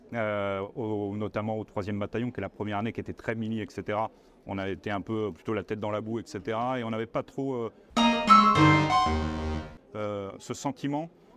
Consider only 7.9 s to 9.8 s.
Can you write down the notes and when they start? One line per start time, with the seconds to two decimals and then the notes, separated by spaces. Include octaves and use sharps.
7.97 A#3 D#5 A#5
8.27 G#3 C6 C#6 E6
8.55 G2 D3 D#4 C5
8.90 F#5 C6
9.06 D#2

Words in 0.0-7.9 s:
euh, notamment au 3e bataillon, qui est la première année, qui était très mini, etc. On a été un peu plutôt la tête dans la boue, etc. Et on n'avait pas trop euh,